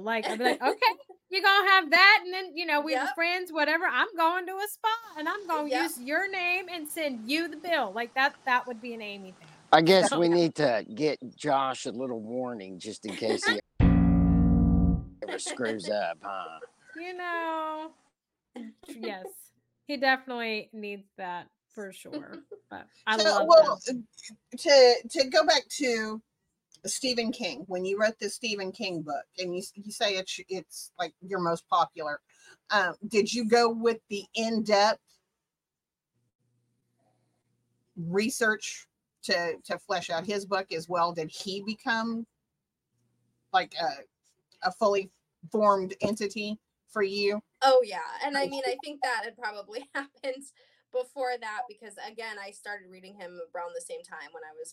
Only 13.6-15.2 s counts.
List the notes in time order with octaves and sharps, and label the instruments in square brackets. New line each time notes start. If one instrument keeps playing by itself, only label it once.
[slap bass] D#1 A#1 F2 C#4